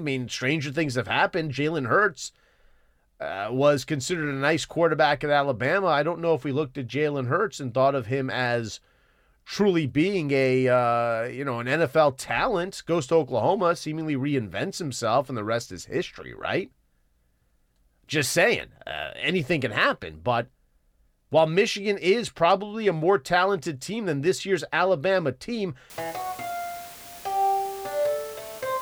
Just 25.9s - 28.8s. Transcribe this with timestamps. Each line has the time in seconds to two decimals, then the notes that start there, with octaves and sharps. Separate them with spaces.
25.98 E3
26.15 F#4
26.39 F5
27.25 G4
27.85 D4
28.05 A4
28.37 A3
28.62 C5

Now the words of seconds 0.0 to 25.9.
I mean, stranger things have happened. Jalen Hurts uh, was considered a nice quarterback at Alabama. I don't know if we looked at Jalen Hurts and thought of him as truly being a uh, you know an NFL talent. Goes to Oklahoma, seemingly reinvents himself, and the rest is history. Right? Just saying, uh, anything can happen. But while Michigan is probably a more talented team than this year's Alabama team,